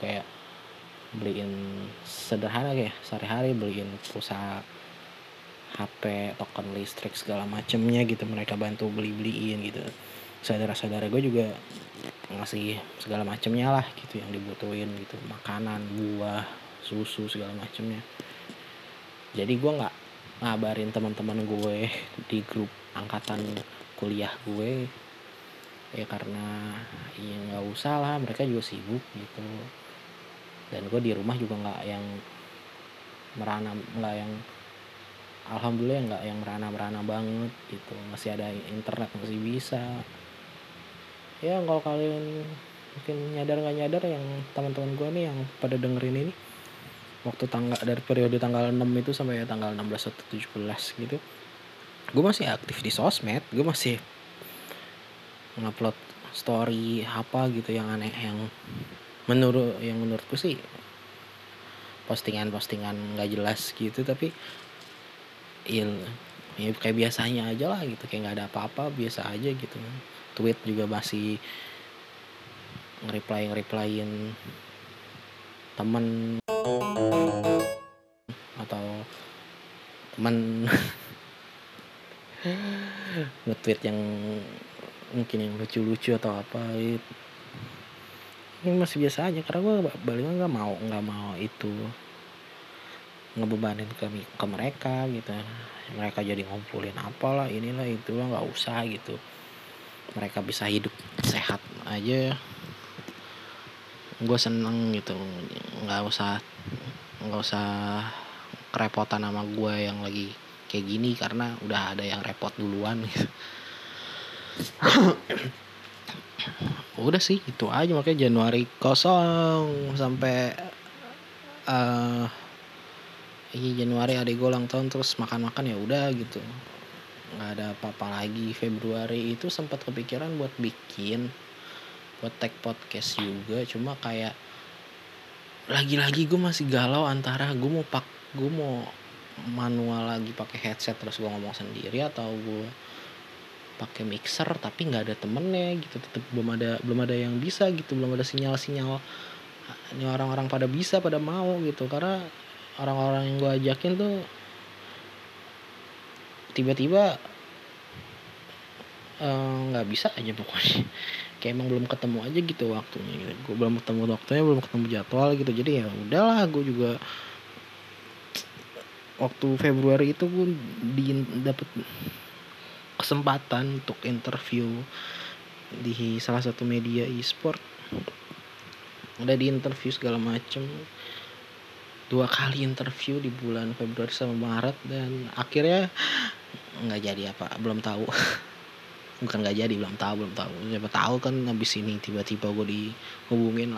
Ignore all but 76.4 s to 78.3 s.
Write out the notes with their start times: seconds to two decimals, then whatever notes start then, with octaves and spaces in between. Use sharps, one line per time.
76.48 A3
76.65 B2
76.81 G#3
76.96 A2
77.12 E3 G#3
77.27 G#2
77.44 E3 A3
77.59 C#5